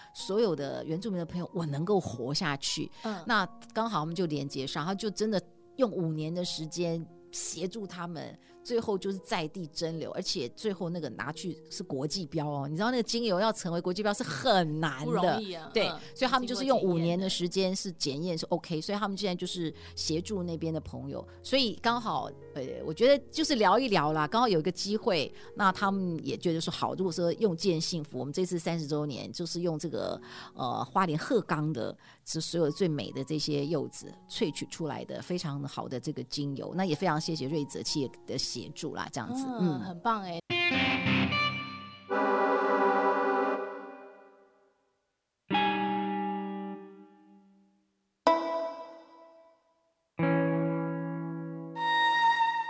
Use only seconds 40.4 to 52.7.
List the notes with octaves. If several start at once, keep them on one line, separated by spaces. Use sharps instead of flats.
F4
F#2 C4
G2 C3
D5
G3 G#3 C4 C#4 G4 B4
G3 D#4 G#5
E4
E3 C#4
A#5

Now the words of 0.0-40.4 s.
所有的原住民的朋友我能够活下去，嗯，那刚好我们就连接上，他就。真的用五年的时间协助他们。最后就是在地蒸馏，而且最后那个拿去是国际标哦。你知道那个精油要成为国际标是很难的，啊。对，嗯、所以他们就是用五年的时间是检验是 OK，所以他们现在就是协助那边的朋友。所以刚好呃，我觉得就是聊一聊啦，刚好有一个机会，那他们也觉得说好。如果说用见幸福，我们这次三十周年就是用这个呃花莲鹤冈的，是所有最美的这些柚子萃取出来的非常好的这个精油。那也非常谢谢瑞泽企业的。协助啦，这样子，嗯，嗯很棒哎！